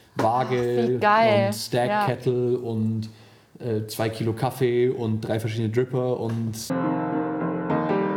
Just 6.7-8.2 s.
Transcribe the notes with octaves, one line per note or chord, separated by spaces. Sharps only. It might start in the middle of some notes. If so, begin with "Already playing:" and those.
Already playing: F1 D#2 C3 C4
D#3
D#3
F1
D#2 D#3 D#4
G3 G4